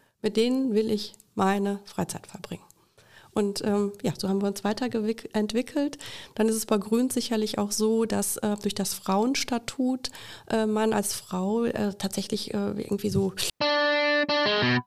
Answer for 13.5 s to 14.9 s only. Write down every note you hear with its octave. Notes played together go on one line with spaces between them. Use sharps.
D4
D4
G#3
B2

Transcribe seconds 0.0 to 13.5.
mit denen will ich meine Freizeit verbringen. Und ähm, ja, so haben wir uns weiterentwickelt. Dann ist es bei Grün sicherlich auch so, dass äh, durch das Frauenstatut äh, man als Frau äh, tatsächlich äh, irgendwie so,